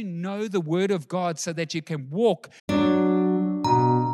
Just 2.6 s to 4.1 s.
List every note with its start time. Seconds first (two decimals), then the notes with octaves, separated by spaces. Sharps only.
2.69 F#3 D4
3.64 B2 A#5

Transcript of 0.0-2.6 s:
know the Word of God so that you can walk